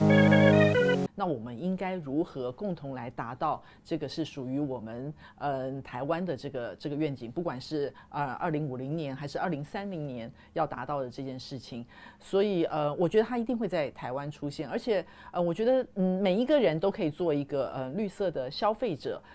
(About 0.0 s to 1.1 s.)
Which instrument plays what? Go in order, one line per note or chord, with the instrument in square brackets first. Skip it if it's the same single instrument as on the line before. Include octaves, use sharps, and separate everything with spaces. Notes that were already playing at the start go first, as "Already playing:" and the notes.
Already playing: [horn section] G#2 D#3 G#3
[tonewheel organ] C#5
C#5
D#5
[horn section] C#3 F#3 [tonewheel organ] B4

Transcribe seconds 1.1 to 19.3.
那我们应该如何共同来达到这个是属于我们呃台湾的这个这个愿景？不管是呃二零五零年还是二零三零年要达到的这件事情。所以呃，我觉得它一定会在台湾出现。而且呃，我觉得嗯，每一个人都可以做一个呃绿色的消费者。